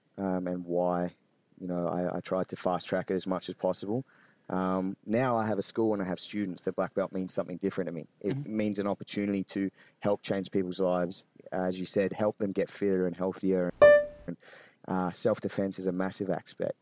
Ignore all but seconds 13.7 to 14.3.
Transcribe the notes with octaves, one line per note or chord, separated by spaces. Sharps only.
D5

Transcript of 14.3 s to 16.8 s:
And uh, self defense is a massive aspect.